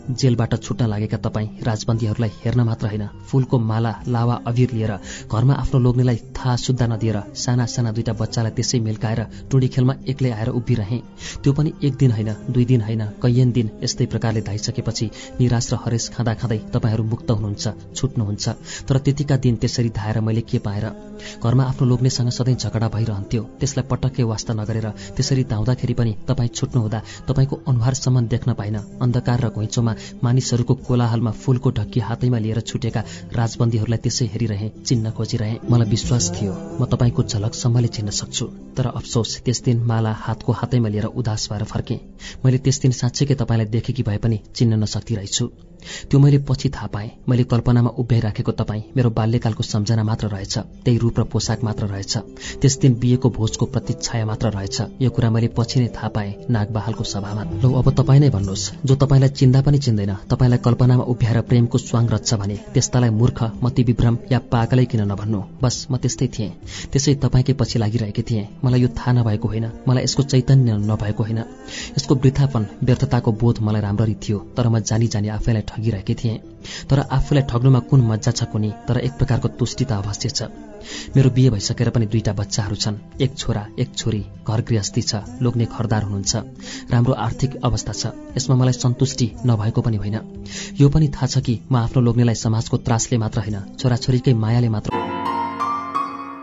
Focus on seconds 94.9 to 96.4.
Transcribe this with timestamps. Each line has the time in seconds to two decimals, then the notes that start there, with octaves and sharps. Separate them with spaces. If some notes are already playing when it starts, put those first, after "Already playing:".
94.91 F#2 C#3 F3 A#3 A5 B5
95.25 A#5 C6
95.60 C6 D6
95.95 C#6 D#6